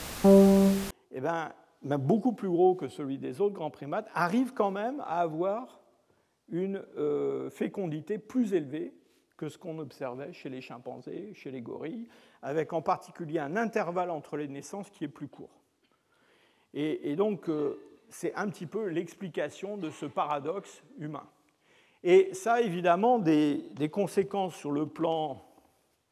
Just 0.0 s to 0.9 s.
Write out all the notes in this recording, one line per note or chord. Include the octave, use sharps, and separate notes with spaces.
G3